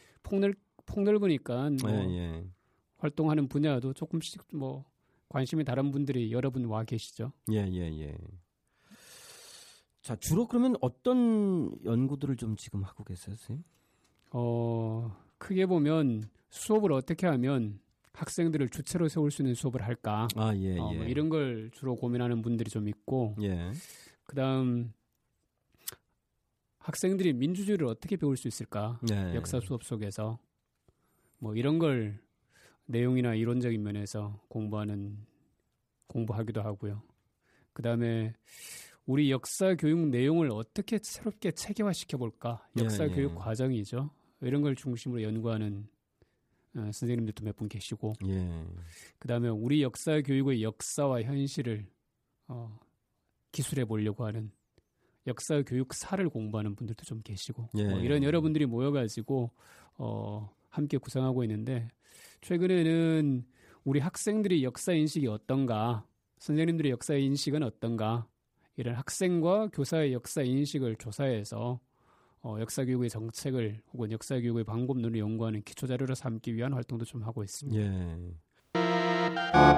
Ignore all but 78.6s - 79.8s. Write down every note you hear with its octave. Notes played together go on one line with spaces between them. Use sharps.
F3 E4 A#4
F5 G5
D2 F3 F#5 G#5 D6